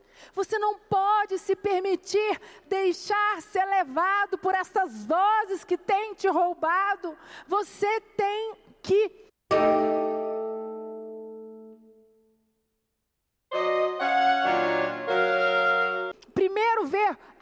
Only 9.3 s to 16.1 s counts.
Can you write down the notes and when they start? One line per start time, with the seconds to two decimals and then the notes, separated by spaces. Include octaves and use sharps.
9.51 A3 D#4 G4
13.52 F#3 C5 D5 D#5
14.00 C#4 C#5 F5 F#5
14.44 A#2 D#3 F#3 D4 F4 C#5
15.08 F#3 A#4 F5